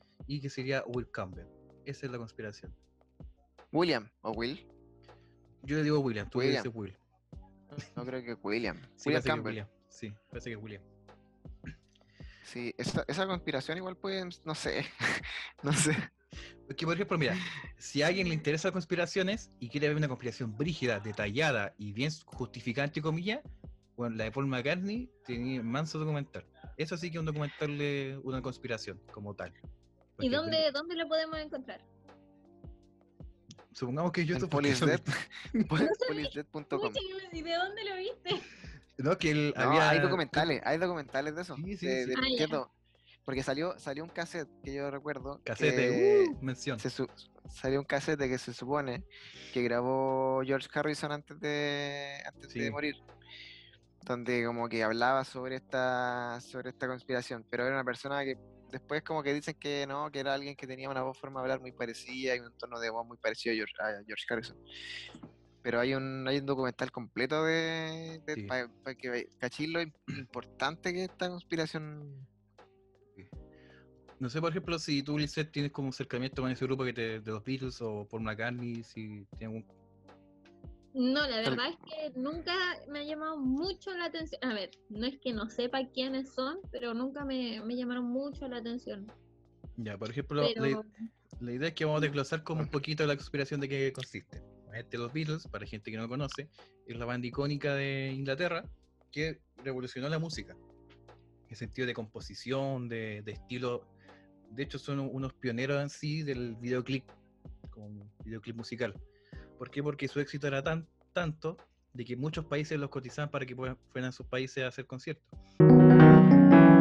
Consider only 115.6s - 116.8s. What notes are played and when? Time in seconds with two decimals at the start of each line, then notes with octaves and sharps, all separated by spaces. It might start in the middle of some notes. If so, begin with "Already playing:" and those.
Already playing: D#3 F#3
115.70 B3
115.79 F#3
115.90 F#3 B3
116.00 D#3
116.10 F#3
116.31 C#4
116.51 E3 C#4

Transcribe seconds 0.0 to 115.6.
y que sería Will Campbell. Esa es la conspiración. William o Will. Yo le digo William, tú William. dices Will. No creo que William. Sí, William que Campbell. William. Sí, parece que es William. Sí, esa, esa conspiración igual puede, no sé, no sé. Es que, por ejemplo, mira, si a alguien le interesa las conspiraciones y quiere ver una conspiración brígida, detallada y bien justificada, entre comillas, bueno, la de Paul McCartney tenía manso documental. Eso sí que es un documental de una conspiración, como tal. ¿Y Porque dónde, dónde lo podemos encontrar? Supongamos que yo En estoy porque eso- policedead. policedead.com. Pucha, ¿Y de dónde lo viste? No, que él No, había... hay documentales, hay documentales de eso. Sí, sí, de, sí. de Ah. Porque salió, salió un cassette que yo recuerdo. Cassette que uh, mención. se su- salió un cassette que se supone que grabó George Harrison antes de antes Sí. de morir. Donde como que hablaba sobre esta sobre esta conspiración. Pero era una persona que después como que dicen que no, que era alguien que tenía una voz, forma de hablar muy parecida y un tono de voz muy parecido a George, a George Harrison. Pero hay un, hay un documental completo de, Sí. para que cachis lo im- importante que es esta conspiración. No sé, por ejemplo, si tú, Lizette, tienes como acercamiento con ese grupo que te, de los Beatles o Paul McCartney, si tienes un... No, la verdad es que nunca me ha llamado mucho la atención. A ver, no es que no sepa quiénes son, pero nunca me, me llamaron mucho la atención. Ya, por ejemplo, Pero la, la idea es que vamos a desglosar como un poquito la conspiración de qué consiste. Este, los Beatles, para gente que no lo conoce, es la banda icónica de Inglaterra que revolucionó la música. En sentido de composición, de, de estilo. De hecho, son unos pioneros en sí del videoclip, como un videoclip musical. ¿Por qué? Porque su éxito era tan tanto de que muchos países los cotizaban para que fueran a sus países a hacer conciertos.